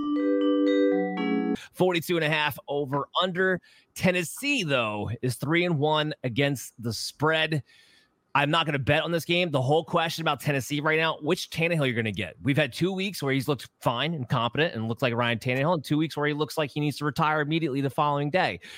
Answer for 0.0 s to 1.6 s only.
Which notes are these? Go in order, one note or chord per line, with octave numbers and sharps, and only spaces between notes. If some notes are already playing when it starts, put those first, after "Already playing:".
Already playing: D4
G4 B4
D4
G4 B4
F#3
A3 C#4 E4 G#4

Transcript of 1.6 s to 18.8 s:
42 and a half over under. Tennessee, though, is three and one against the spread. I'm not going to bet on this game. The whole question about Tennessee right now, which Tannehill you're going to get. We've had two weeks where he's looked fine and competent and looked like Ryan Tannehill, and two weeks where he looks like he needs to retire immediately the following day.